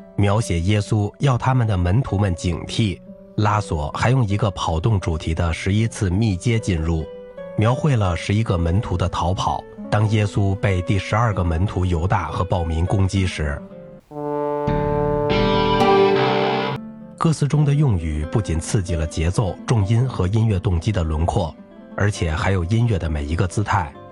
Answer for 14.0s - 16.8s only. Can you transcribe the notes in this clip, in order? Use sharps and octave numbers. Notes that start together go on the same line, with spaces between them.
D3
D1 F#2
D#1 E2 C3 G3
A#3 G4
C2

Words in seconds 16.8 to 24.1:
歌词中的用语不仅刺激了节奏、重音和音乐动机的轮廓。而且还有音乐的每一个姿态、